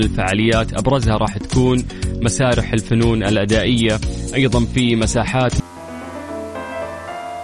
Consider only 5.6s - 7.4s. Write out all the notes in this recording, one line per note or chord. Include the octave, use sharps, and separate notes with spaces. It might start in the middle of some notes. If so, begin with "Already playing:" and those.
Already playing: F2
E3
B3
F2 C4
D4
A3 E4
F2 C5
E5
E3 D5
F2 F5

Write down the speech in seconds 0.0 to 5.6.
الفعاليات أبرزها راح تكون مسارح الفنون الأدائية أيضا في مساحات